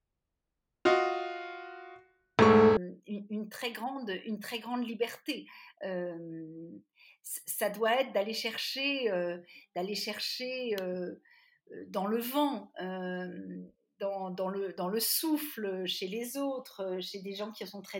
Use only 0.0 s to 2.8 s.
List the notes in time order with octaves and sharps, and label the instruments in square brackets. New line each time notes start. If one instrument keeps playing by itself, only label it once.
[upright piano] F4 F#4 D#5
[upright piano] E1 G#2 C#6 [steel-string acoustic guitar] A3